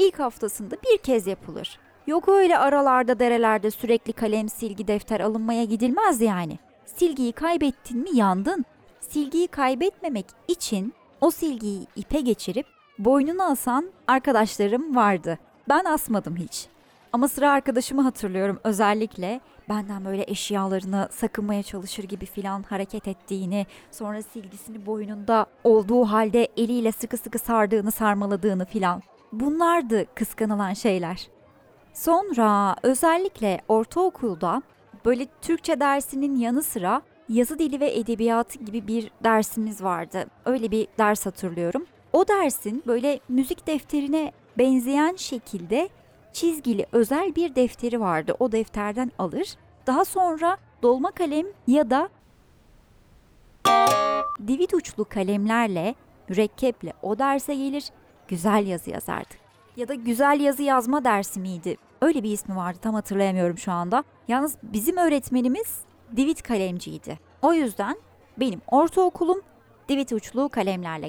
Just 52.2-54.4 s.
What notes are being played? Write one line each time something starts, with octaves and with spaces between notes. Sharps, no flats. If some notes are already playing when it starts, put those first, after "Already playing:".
A#3 G4 D6
G#3 C#4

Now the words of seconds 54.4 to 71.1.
divit uçlu kalemlerle, mürekkeple o derse gelir, güzel yazı yazardık. Ya da güzel yazı yazma dersi miydi? Öyle bir ismi vardı tam hatırlayamıyorum şu anda. Yalnız bizim öğretmenimiz divit kalemciydi. O yüzden benim ortaokulum divit uçlu kalemlerle